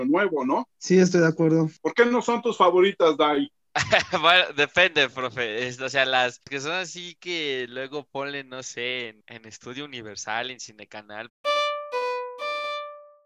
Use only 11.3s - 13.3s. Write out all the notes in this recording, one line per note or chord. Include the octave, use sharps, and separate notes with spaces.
D5
B4
D5